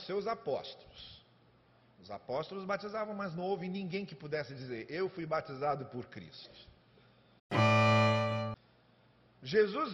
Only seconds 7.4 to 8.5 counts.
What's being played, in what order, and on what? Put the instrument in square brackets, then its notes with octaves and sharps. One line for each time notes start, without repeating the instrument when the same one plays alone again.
[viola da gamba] A2 D5